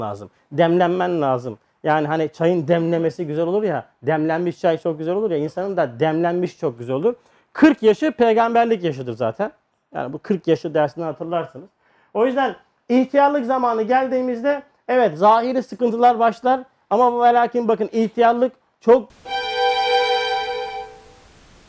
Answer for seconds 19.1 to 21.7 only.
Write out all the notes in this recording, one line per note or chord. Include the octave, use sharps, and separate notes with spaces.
A4 B4 G5